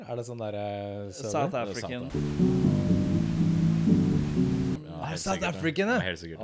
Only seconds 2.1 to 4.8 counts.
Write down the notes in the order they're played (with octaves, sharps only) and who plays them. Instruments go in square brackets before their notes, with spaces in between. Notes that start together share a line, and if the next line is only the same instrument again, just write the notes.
[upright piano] D2
C3 F#3
G1
F#2 D3
A1
G2 E3
A1
G2 D3 F#3 B3
D2
C3 F#3